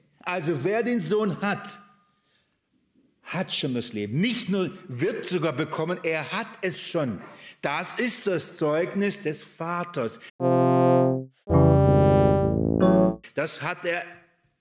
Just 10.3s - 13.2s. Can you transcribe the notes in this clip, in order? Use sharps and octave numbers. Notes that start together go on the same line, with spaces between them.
C3 F3
F2 C#3 E3 G3
G#1
A1
A2 F#3 C#5